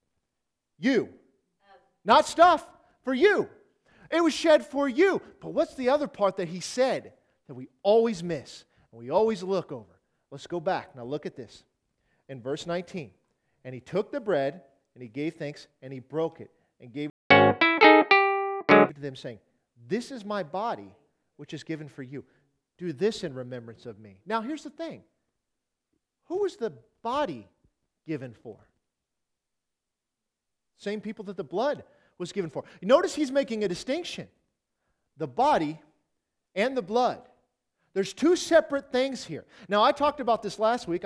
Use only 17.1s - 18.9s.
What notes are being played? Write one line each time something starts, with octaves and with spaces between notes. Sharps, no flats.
G#1 C#4 F#4 F#5
E4 E5
D#4 G#4 A4
G4
D3 F#3 G#3